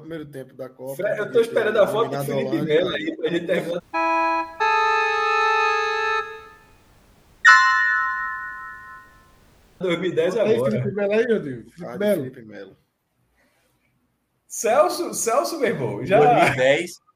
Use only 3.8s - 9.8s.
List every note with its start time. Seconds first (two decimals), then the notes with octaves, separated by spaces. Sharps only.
3.94 E4 G#5
4.60 G#4 A4 G#5 A5 D#6 E6
7.45 C6 E6 F#6 A6 A#6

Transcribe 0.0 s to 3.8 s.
primeiro tempo da Copa. Fred, eu estou esperando a foto do Felipe Melo aí para a gente terminar